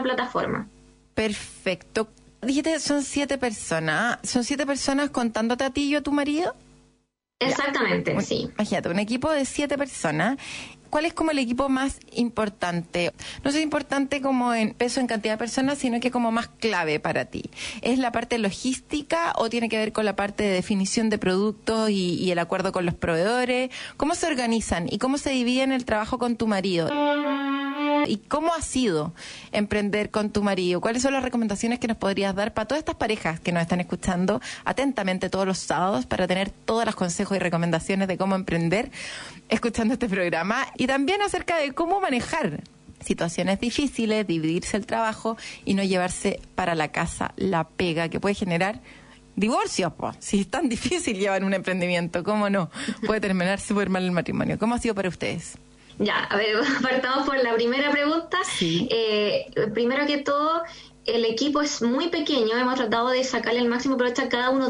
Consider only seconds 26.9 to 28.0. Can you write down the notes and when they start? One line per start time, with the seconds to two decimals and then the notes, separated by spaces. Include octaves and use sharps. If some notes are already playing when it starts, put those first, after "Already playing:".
Already playing: D4
27.26 C#4
27.74 D4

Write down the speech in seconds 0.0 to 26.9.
plataforma. Perfecto. Dijiste, son siete personas. ¿Son siete personas contándote a ti y a tu marido? Exactamente, sí. Imagínate, un equipo de siete personas ¿cuál es como el equipo más importante? No es importante como en peso, en cantidad de personas, sino que como más clave para ti. ¿Es la parte logística o tiene que ver con la parte de definición de productos y, el acuerdo con los proveedores? ¿Cómo se organizan y cómo se dividen el trabajo con tu marido?